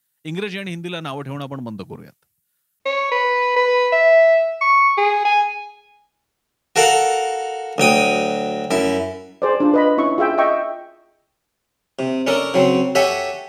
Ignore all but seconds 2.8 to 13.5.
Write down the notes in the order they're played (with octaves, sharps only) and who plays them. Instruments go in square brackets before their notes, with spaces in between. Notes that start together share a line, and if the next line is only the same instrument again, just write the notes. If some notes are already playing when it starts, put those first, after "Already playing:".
[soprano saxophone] C#5
B4
B4
E5
C#6
G#4
G#5
[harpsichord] F#4 A4 A#4 F5 F#5
D2 F#3 G5 D#6
F#2 E4
[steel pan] G#4 C5 D5
D4 F4
B4 D#5 B5
C#4 E4 C#6
F4 G#4 E5 G5
D#5 E5 G5 C#6
[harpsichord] C3
C#4 D4 A4 A#4
C#3 F#3 C4
G4 A4 C#5 E5 F#5 G#5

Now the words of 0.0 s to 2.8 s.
इंग्रजी आणि हिंदीला नावं ठेवणं आपण बंद करूयात.